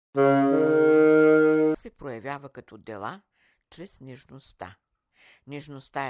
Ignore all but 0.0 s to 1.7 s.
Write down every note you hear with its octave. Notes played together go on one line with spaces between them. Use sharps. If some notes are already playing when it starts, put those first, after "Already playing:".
C#3
D#3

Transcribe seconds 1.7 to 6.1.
се проявява като дела чрез нежността. Нежността